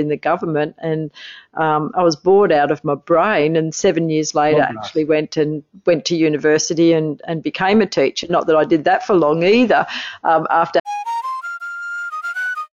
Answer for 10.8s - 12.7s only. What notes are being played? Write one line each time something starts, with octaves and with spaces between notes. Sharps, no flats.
G#5
A#5
C6
F6
F6
D#6
F6
F#6
D#6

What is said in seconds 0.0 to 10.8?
in the government. And um, I was bored out of my brain, and seven years later, actually went and went to university and, and became a teacher. Not that I did that for long either, um, after